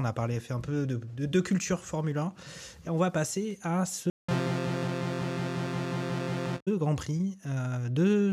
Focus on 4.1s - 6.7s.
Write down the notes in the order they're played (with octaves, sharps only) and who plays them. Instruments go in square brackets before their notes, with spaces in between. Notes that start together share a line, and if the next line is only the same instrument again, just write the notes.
[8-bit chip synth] C3 F3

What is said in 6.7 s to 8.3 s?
Grand Prix euh, de